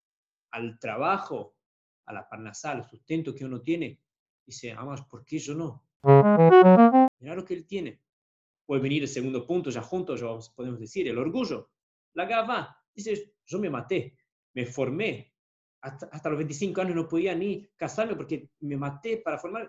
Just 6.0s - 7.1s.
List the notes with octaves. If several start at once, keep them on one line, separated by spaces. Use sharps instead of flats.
C#3
G#3
E3
F#4
F#3
A#3
C4